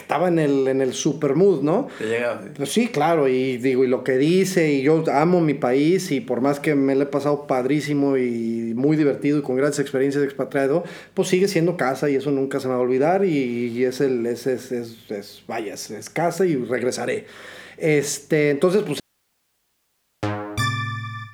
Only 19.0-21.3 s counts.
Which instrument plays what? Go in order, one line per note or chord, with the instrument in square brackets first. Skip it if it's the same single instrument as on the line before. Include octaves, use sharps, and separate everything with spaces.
[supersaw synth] G#2
[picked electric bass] A2 C3 [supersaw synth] D6 A6